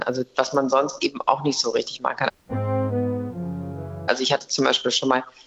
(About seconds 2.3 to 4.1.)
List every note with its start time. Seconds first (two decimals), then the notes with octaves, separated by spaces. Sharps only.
2.50 G#2 C4
2.93 B3
3.34 F#2 C#3 F3
3.76 E3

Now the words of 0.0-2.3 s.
Also was man sonst eben auch nicht so richtig machen kann.